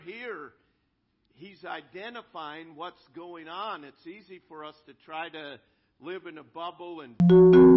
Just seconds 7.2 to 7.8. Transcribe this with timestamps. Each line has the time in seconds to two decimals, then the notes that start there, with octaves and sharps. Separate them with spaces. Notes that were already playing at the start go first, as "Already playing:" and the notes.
Already playing: F3
7.30 F#4
7.53 C4 F#4